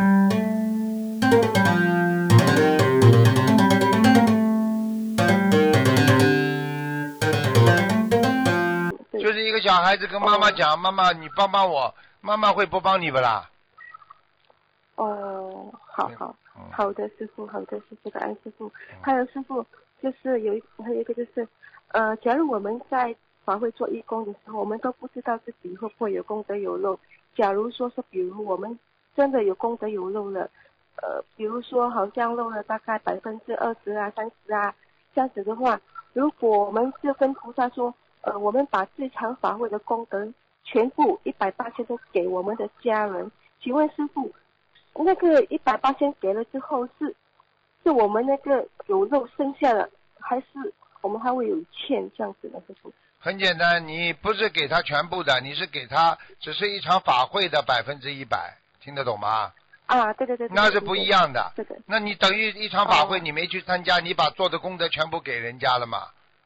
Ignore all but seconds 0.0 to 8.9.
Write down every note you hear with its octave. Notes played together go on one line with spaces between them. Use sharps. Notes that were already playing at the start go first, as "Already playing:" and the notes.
Already playing: G3
A3
C4
A#3
A3
G3
F3
A#2
C3
D3
D#3
C3
A#2
A#2
C3
C3
A3
G3
G3
G3
A3
C4
A#3
A3
F3
G3
D#3
C3
C3
D3
C3
D3
D#3
D3
C3
A#2
F3
G3
A3
A#3
C4
F3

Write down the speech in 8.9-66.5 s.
就是一个小孩子跟妈妈讲：“妈妈，你帮帮我。”妈妈会不帮你不啦？哦，好好嗯好的，师傅，好的，师傅，感恩师傅。还有师傅，就是有一还有一个就是，呃，假如我们在法会做义工的时候，我们都不知道自己会不会有功德有漏。假如说是，比如我们真的有功德有漏了，呃，比如说好像漏了大概百分之二十啊、三十啊，这样子的话，如果我们就跟菩萨说，呃，我们把这场法会的功德全部一百八千都给我们的家人，请问师傅，那个一百八千给了之后是是我们那个有肉剩下的，还是我们还会有欠这样子的师傅？很简单，你不是给他全部的，你是给他只是一场法会的百分之一百，听得懂吗？啊，对对对，对那是不一。样的。对对那你等于一场法会哦你没去参加，你把做的功德全部给人家了嘛？